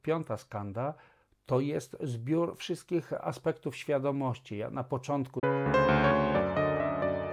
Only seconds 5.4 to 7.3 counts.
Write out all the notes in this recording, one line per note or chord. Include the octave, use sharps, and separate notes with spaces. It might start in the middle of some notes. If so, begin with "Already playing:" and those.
C#3 B4
D2
C5
D2
C#5
D2
F#2 D5
D3 D#5
D3 E5
F#2 D5